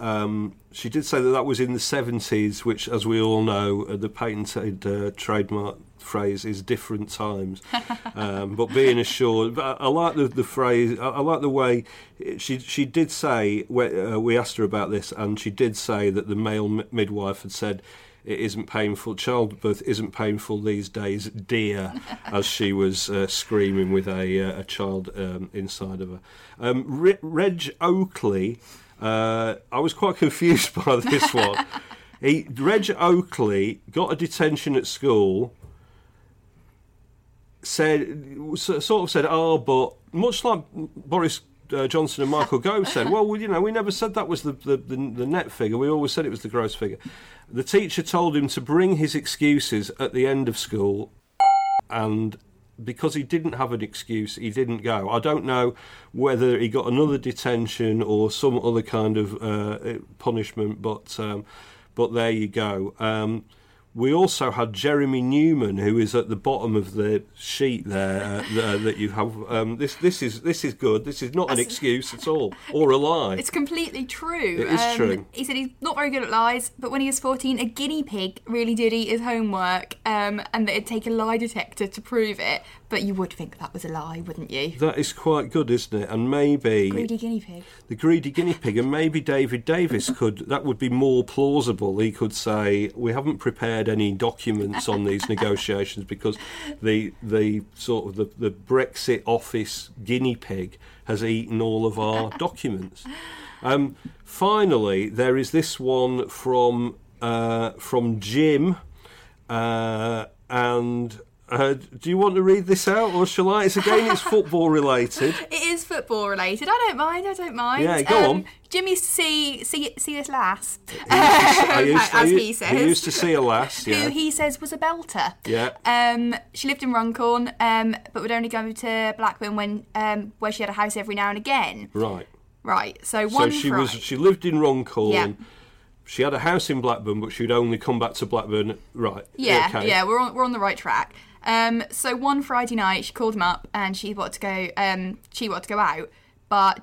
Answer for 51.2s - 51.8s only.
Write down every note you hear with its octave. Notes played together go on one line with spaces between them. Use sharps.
G5